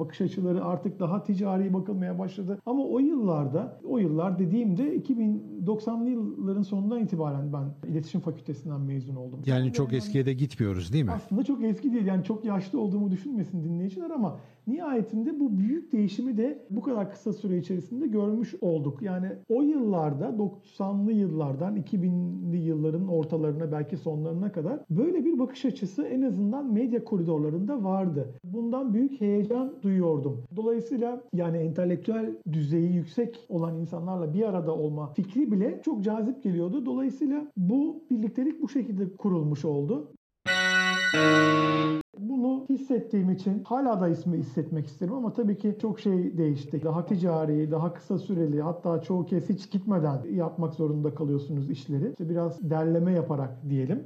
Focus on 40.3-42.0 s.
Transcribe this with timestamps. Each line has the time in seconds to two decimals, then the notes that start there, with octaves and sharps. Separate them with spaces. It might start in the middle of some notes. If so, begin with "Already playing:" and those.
40.46 F#3 F#6 A#6 B6
41.14 D#3 E4 C#5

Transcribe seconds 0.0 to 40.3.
bakış açıları artık daha ticari bakılmaya başladı. Ama o yıllarda, o yıllar dediğimde 2090'lı yılların sonundan itibaren ben iletişim fakültesinden mezun oldum. Yani çok eskiye de gitmiyoruz değil mi? Aslında çok eski değil. Yani çok yaşlı olduğumu düşünmesin dinleyiciler ama nihayetinde bu büyük değişimi de bu kadar kısa süre içerisinde görmüş olduk. Yani o yıllarda 90'lı yıllardan 2000'li yılların ortalarına belki sonlarına kadar böyle bir bakış açısı en azından medya koridorlarında vardı. Bundan büyük heyecan duyuyordum. Dolayısıyla yani entelektüel düzeyi yüksek olan insanlarla bir arada olma fikri bile çok cazip geliyordu. Dolayısıyla bu birliktelik bu şekilde kurulmuş oldu.